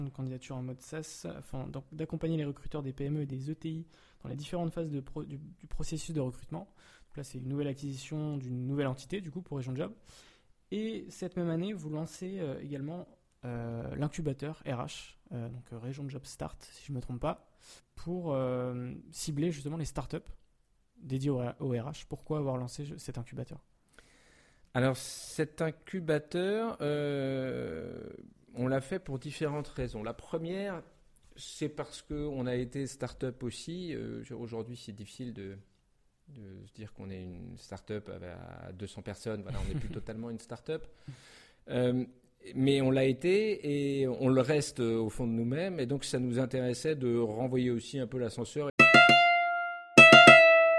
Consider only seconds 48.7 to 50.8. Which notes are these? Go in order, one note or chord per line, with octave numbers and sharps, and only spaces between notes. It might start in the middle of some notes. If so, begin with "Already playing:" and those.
E5
F5
F5
E5
F5
E5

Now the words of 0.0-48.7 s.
de candidature en mode SaaS, afin d'accompagner les recruteurs des PME et des ETI dans les différentes phases de pro- du, du processus de recrutement. Donc là, c'est une nouvelle acquisition d'une nouvelle entité, du coup, pour Région Job. Et cette même année, vous lancez euh, également euh, l'incubateur RH, euh, donc Région Job Start, si je ne me trompe pas, pour cibler justement les startups dédiées au, au RH. Pourquoi avoir lancé cet incubateur? Alors cet incubateur, on l'a fait pour différentes raisons. La première, c'est parce qu'on a été start-up aussi. Aujourd'hui, c'est difficile de, de se dire qu'on est une start-up à 200 personnes. Voilà, on n'est plus totalement une start-up. Euh, mais on l'a été et on le reste au fond de nous-mêmes. Et donc, ça nous intéressait de renvoyer aussi un peu l'ascenseur